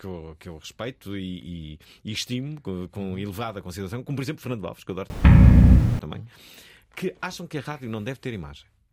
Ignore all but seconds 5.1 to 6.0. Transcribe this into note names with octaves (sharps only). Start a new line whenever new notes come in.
D#1 B1 F#2